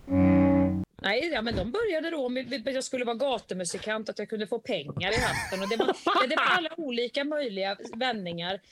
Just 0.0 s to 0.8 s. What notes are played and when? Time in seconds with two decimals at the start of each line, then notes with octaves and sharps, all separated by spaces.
0.10 F#2 D#3 C#4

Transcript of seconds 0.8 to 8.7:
Nej, ja, men de började då med att jag skulle vara gatumusikant, att jag kunde få pengar i hatten. Och det, var, det var alla olika möjliga vändningar.